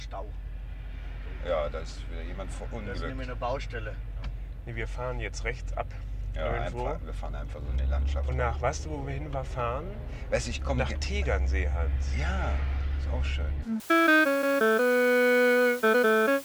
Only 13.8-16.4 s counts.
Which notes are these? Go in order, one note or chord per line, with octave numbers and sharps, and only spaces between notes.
E4
D#4
C#4
C#4
A3
B3
A3
B3
A3
C#4